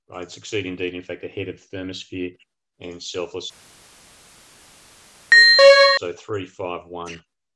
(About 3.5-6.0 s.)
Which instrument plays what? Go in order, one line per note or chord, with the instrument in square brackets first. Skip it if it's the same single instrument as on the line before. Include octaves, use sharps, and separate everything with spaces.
[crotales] A#6
[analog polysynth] C#5